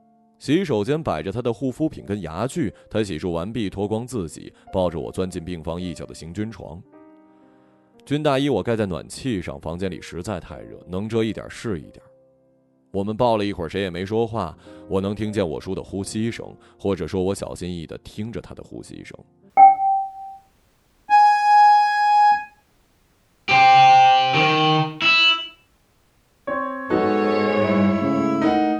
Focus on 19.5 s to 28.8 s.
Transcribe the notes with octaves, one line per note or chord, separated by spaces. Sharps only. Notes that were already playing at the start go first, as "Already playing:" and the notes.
G5
G#5
G4 C5
D#3
E4
C4 C#5
G#2 B3 D#4 F#4 A4 C#5
G3 E4
C#3 A3
D#4 A#4 F#5